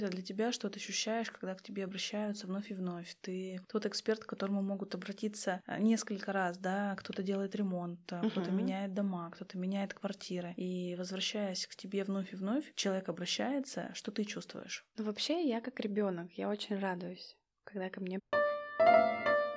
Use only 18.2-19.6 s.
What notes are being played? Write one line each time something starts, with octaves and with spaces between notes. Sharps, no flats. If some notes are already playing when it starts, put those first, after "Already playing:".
D5
E5
F5
E5
D5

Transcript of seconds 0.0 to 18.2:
это для тебя, что ты ощущаешь, когда к тебе обращаются вновь и вновь? Ты тот эксперт, к которому могут обратиться а, несколько раз, да? Кто-то делает ремонт, uh-huh. кто-то меняет дома, кто-то меняет квартиры. И возвращаясь к тебе вновь и вновь, человек обращается, что ты чувствуешь? Ну, вообще, я как ребенок, я очень радуюсь когда ко мне